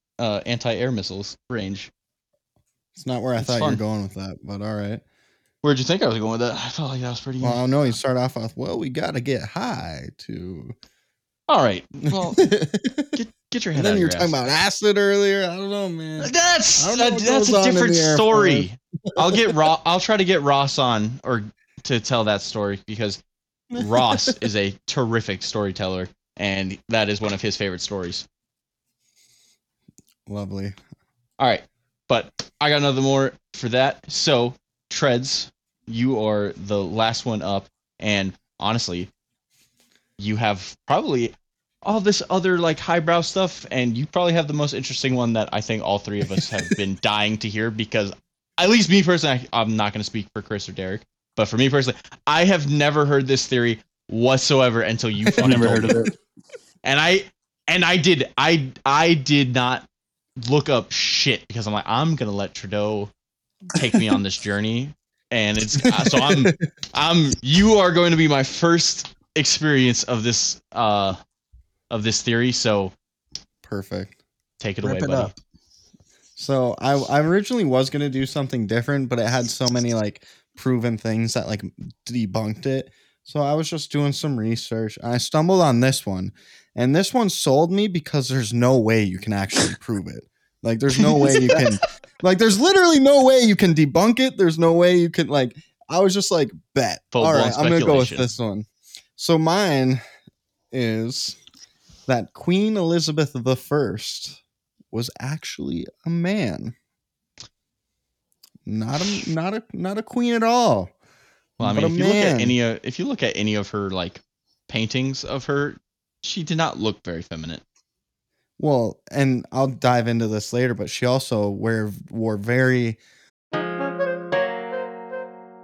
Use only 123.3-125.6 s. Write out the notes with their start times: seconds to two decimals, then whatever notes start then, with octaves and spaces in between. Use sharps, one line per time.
123.53 F3 G#3 D#4
123.80 C#4
123.99 C#5
124.06 C5
124.32 F#3 A#3 C#5
124.72 C5
125.11 C5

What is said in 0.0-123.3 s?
uh, anti-air missiles range. It's not where I It's thought you were going with that, but all right. Where'd you think I was going with that? I felt like that was pretty Well, I know you start off with, well, we got to get high to. All right. Well, get, get your head out then you were talking about acid earlier. I don't know, man. That's know that- that's a different story. I'll get Ross. I'll try to get Ross on or to tell that story because Ross is a terrific storyteller, and that is one of his favorite stories. Lovely. All right, but I got another more for that. So Trez, you are the last one up, and honestly, you have probably all this other like highbrow stuff, and you probably have the most interesting one that I think all three of us have been dying to hear because, at least me personally, I, I'm not going to speak for Chris or Derek, but for me personally, I have never heard this theory whatsoever until you fucking Never heard me of it. and I and I did I I did not look up shit because I'm like I'm gonna let Trudeau take me on this journey, and it's uh, so I'm I'm you are going to be my first experience of this uh of this theory. So Perfect. take it Rip away, it buddy. up. So I, I originally was gonna do something different, but it had so many like proven things that like debunked it. So I was just doing some research. And I stumbled on this one, and this one sold me because there's no way you can actually prove it. Like there's no way you can, like there's literally no way you can debunk it. There's no way you can like. I was just like bet. All Full-blown right, I'm gonna go with this one. So mine is that Queen Elizabeth the First was actually a man. Not a not a not a queen at all. Well, I mean, a if you look at any of if you look at any of her like paintings of her, she did not look very feminine. Well, and I'll dive into this later, but she also wear wore very